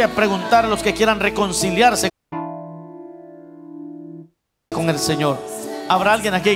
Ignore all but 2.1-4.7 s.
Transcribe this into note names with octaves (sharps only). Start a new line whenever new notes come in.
E3 D4 E4 F4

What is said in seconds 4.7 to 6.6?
con el Señor. ¿Habrá alguien aquí